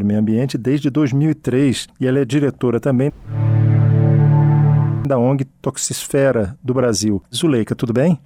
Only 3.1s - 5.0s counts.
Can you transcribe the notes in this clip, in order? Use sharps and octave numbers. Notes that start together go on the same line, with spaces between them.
A2 D3